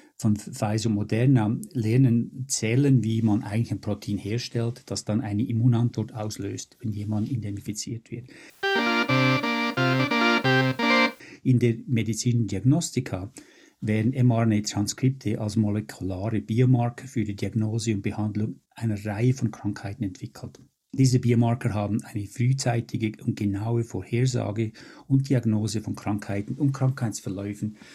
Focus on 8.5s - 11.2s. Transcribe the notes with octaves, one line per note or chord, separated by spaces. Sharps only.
G4
A#3 D4
F4
C3 D4
A#3 D4
C3 F4
D4
A#3 D4
F4
C3 G4
A#3 D4
C5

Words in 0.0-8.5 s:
von Pfizer Moderna lernen, zählen, wie man eigentlich ein Protein herstellt, das dann eine Immunantwort auslöst, wenn jemand identifiziert wird.